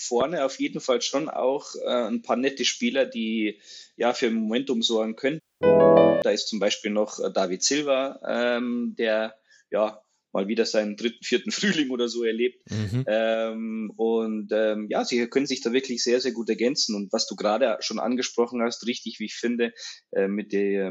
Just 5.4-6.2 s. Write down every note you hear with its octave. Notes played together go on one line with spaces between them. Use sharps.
G2 E3 G#3 B3 E4 B4
C#5
D5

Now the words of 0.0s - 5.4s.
vorne auf jeden Fall schon auch äh, ein paar nette Spieler, die ja für Momentum sorgen können.